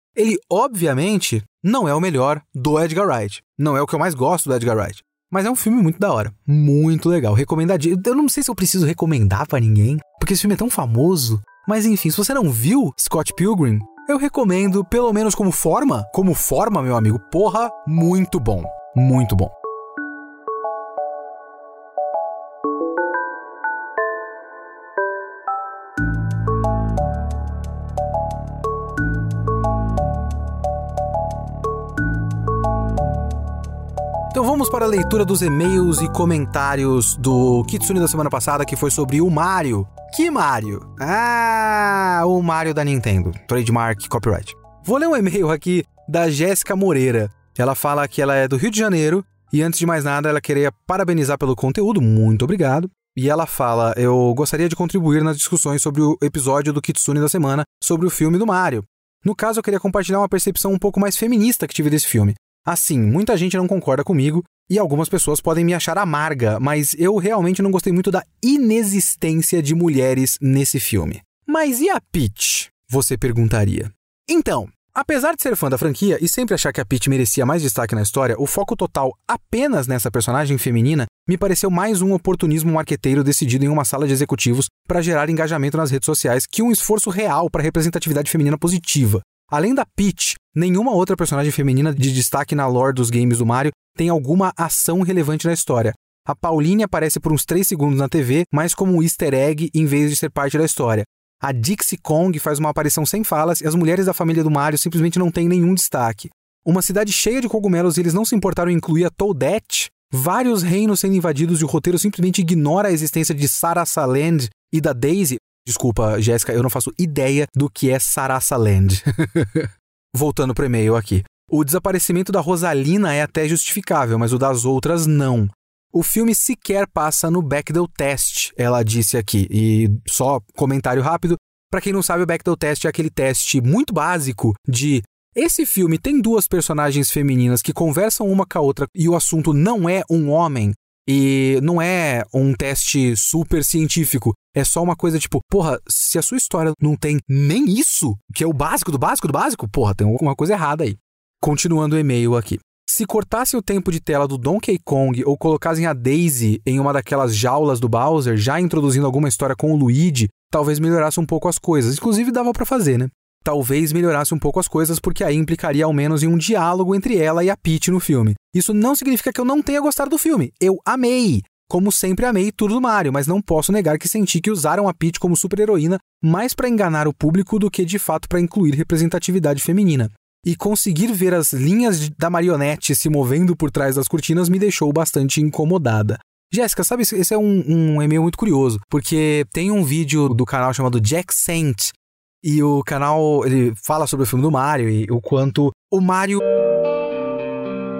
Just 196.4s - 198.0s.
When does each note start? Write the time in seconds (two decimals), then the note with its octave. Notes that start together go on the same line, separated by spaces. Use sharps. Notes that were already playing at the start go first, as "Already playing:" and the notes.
Already playing: G3 A#4 D5
196.57 E2
196.85 D4
197.12 C3
197.39 C3
197.65 G3